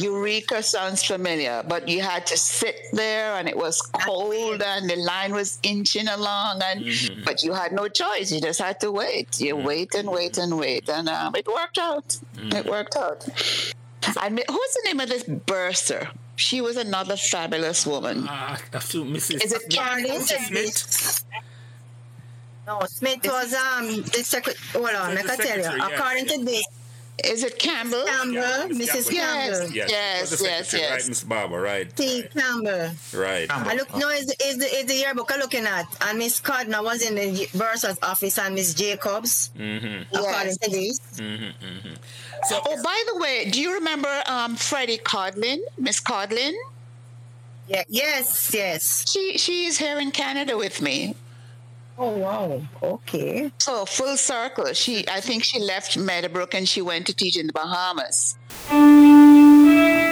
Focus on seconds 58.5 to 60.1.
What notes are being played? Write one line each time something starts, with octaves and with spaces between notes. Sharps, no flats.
D4
D4
D4
E4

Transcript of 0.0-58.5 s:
Eureka sounds familiar, but you had to sit there and it was cold and the line was inching along and Mm-hmm. but you had no choice. You just had to wait. You wait and wait and wait. And um, it worked out. Mm-hmm. It worked out. I mean, who's the name of this bursar? She was another fabulous woman. Ah, I feel Mrs. Is it Smith. Charlie Smith. No, Smith was um the secretary. Hold on, Was I can tell you. secretary, According yes. to this, Is it Campbell? Campbell, Yeah, Mrs. Campbell. Campbell, Yes, Yes, it was the yes, secretary, yes. Right, Miss Barber, right. T. Campbell. Right. I look no, is is the is the yearbook I'm looking at, and Miss Cardinal was in the bursar's office, and Miss Jacobs. Mm-hmm. According to this, Mm-hmm, mm-hmm. So, Oh, by the way, do you remember um, Freddie Codlin, Miss Codlin? yeah, yes, yes. She she is here in Canada with me. Oh wow, okay. So full circle. She I think she left Meadowbrook and she went to teach in the Bahamas.